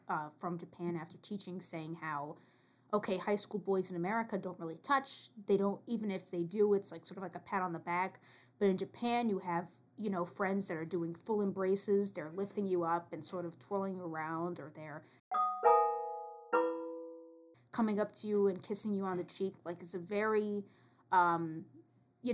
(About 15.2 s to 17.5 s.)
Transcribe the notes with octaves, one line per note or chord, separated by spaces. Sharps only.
F#5 D#6
A#4 B4 E5 G#5 A#5 D#6
E4 B4 A#5 B5 D6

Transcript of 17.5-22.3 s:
coming up to you and kissing you on the cheek. Like it's a very, um, you